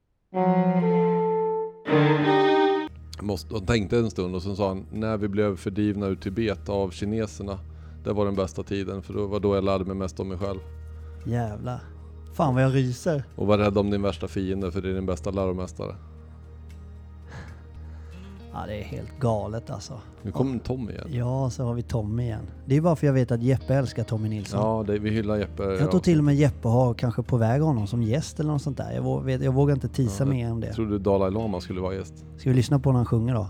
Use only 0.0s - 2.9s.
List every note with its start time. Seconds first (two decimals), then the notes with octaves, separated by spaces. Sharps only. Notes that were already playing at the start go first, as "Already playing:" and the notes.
0.35 F3 F#3
0.82 A4
1.86 D3 D#3
2.24 D#4 G4